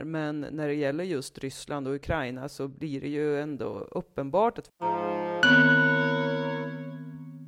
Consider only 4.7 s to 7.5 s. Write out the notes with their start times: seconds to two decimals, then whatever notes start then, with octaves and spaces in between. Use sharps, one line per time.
4.82 G#2 F3 A#5
5.43 D#3 B3 C4 E4 A#4 C#5 F#6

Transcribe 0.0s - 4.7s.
Men när det gäller just Ryssland och Ukraina så blir det ju ändå uppenbart att